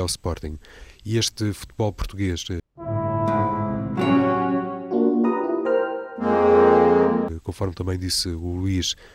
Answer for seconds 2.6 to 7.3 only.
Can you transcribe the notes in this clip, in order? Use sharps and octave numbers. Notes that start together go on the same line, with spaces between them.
G1 A2 E4
G#2
A1 C3
F#3 C#4 F#4 G4 C#5
A#3 D4 F4 F#4
F4 G4 B4 A#5 D#6
E4
A#4 C5 G5 A#5 F6
F2 G#3 A#3 C4